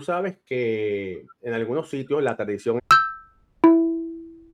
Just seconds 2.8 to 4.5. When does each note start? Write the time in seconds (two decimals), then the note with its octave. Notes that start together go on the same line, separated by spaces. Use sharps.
2.91 E6 G6
3.64 E4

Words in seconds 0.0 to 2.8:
sabes que en algunos sitios la tradición